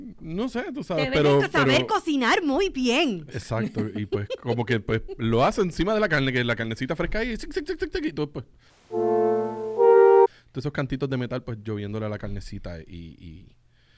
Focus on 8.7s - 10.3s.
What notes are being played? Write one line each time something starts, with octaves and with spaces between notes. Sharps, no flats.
A#2 A3 F4 A4
G4 A#4